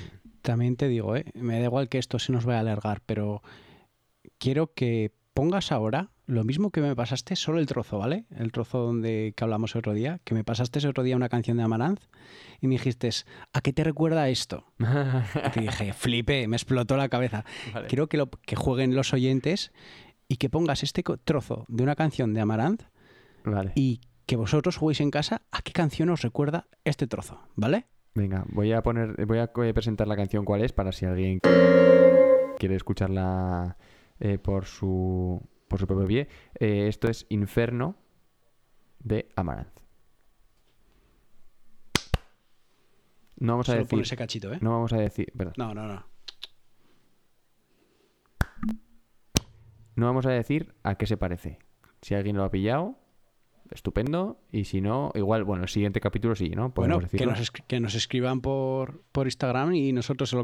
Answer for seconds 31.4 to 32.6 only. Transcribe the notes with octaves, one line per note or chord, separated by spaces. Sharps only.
F2 C#4 A#4 C5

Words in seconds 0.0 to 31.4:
También te digo, ¿eh? me da igual que esto se nos vaya a alargar, pero quiero que pongas ahora lo mismo que me pasaste, solo el trozo, ¿vale? El trozo donde que hablamos otro día, que me pasaste otro día una canción de Amaranth y me dijiste, ¿a qué te recuerda esto? Te dije, flipé, me explotó la cabeza. Vale. Quiero que, lo, que jueguen los oyentes y que pongas este trozo de una canción de Amaranth vale. y que vosotros juguéis en casa a qué canción os recuerda este trozo, ¿vale? Venga, voy a poner, voy a eh, presentar la canción cuál es para si alguien